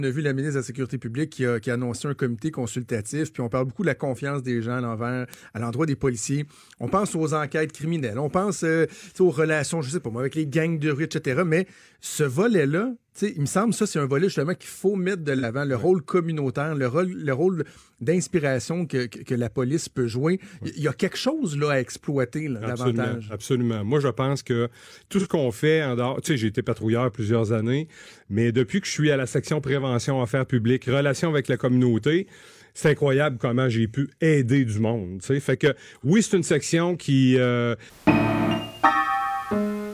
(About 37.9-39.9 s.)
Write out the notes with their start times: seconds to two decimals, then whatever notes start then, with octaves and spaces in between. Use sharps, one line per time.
38.07 A#1 A2 D3 D#7
38.51 F7
38.84 G5 C#6 D#6 E6 A6 A#6
39.51 G#3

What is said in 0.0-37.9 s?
a vu la ministre de la Sécurité publique qui a, qui a annoncé un comité consultatif, puis on parle beaucoup de la confiance des gens à l'envers, à l'endroit des policiers. On pense aux enquêtes criminelles, on pense euh, aux relations, je sais pas moi, avec les gangs de rue, etc. Mais ce volet-là, il me semble ça, c'est un volet justement qu'il faut mettre de l'avant, le rôle communautaire, le rôle, le rôle d'inspiration que, que, la police peut jouer. Il y a quelque chose là à exploiter là, absolument, davantage. Absolument. Moi, je pense que tout ce qu'on fait en dehors, tu sais, j'ai été patrouilleur plusieurs années, mais depuis que je suis à la section prévention affaires publiques, relations avec la communauté, c'est incroyable comment j'ai pu aider du monde. sais. Fait que oui, c'est une section qui, euh,